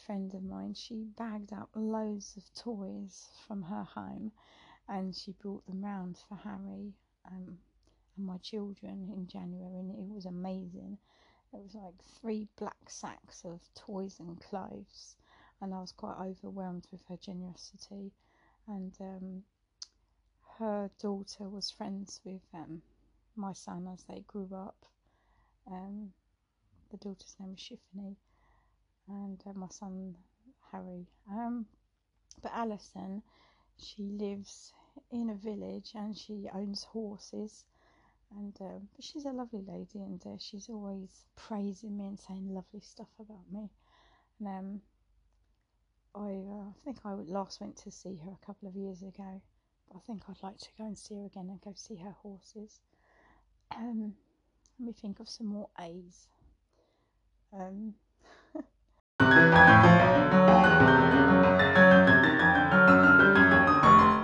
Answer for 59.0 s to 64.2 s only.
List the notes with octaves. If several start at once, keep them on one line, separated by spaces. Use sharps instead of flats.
C3 F#6
G#6
E3
F2 G#6
A2 G6
F3
B1
D3
F#3
D#2
E2 F#6
C3
G6
E1
C#3 F#6
F#3
F#2
C#3 A6
F#3 G#6
F#2 G6
C3 G#6
D#3 A6
F2 G#6
D3 G6
F#3 F6
F#2 E6
D3 F6
G3 G6
F#2 G#6
D#2 G#6
D3 D#6
F1 C#6
C6